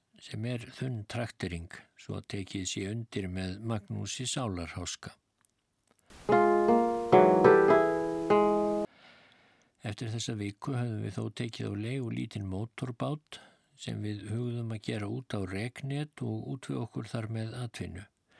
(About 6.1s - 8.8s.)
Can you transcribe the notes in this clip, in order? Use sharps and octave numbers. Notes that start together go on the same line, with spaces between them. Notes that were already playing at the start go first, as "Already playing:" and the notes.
G#3 F4
A#3
G#2 E3 F#3
G3 G4 A4 B4
E4 G#4
G#3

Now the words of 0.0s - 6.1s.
sem er þunn traktering svo tekið sér undir með Magnúsi Sálarháska.